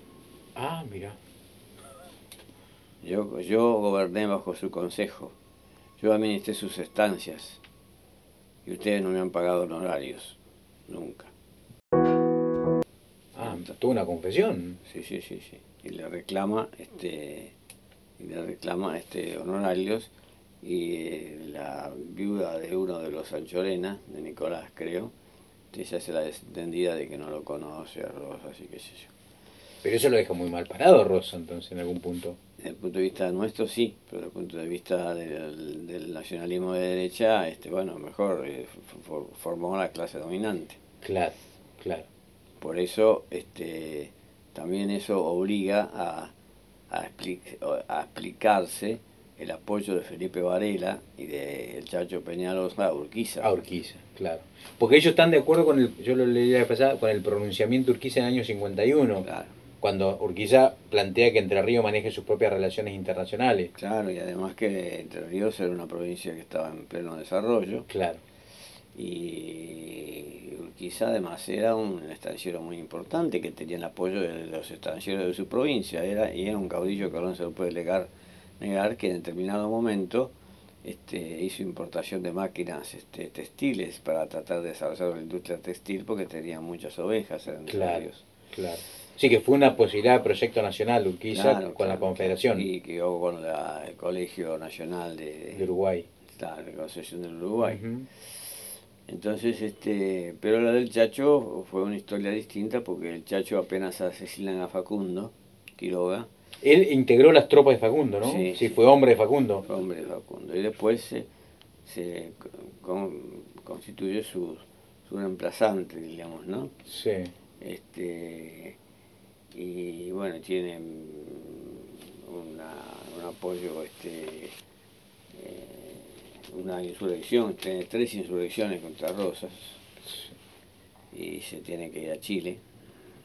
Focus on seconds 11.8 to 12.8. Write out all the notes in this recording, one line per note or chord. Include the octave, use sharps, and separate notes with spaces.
E3 B3 F#4
E3 B3